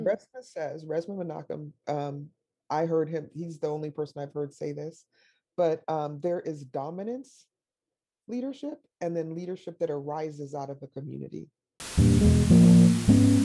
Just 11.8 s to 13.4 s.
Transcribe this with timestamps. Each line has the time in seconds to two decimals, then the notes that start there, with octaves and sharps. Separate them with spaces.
11.97 E2 G2 A#2
12.21 E2 B2 G#3
12.50 A2 F3 A#3
13.08 G#2 G#3 B3 C#4